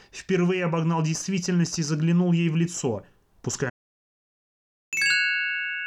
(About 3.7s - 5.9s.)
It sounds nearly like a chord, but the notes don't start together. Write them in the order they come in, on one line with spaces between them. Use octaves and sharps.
E7 C#7 G#6 F7 F#6